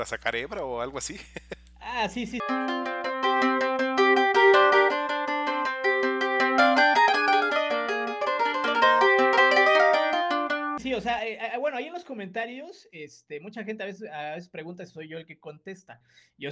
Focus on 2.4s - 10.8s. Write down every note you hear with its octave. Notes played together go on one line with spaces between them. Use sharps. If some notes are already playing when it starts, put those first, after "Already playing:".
Already playing: G#4 D5
C4
F4
C4
C4
G4 C5
C4
C4
C4
G4
G4
G4 A#4
D4 C5
G4 A#4
D4 C5
D4
D4
C4 C5
C4
G4
C4
G4
C4
D4 F5
D4 G5
G#4 A#5
G5
D4 G#5
G#4 G5
F5
D4 D#5
A#3 D5
G#4
G#4
D5
D4 C5
A#4
D4
C5
A#3 D5
A#4
D#4 C5
G4
C4
A#4
G4 C5
G4 D5
D#5
D#4 F5
D4 G5
F4
D4
D4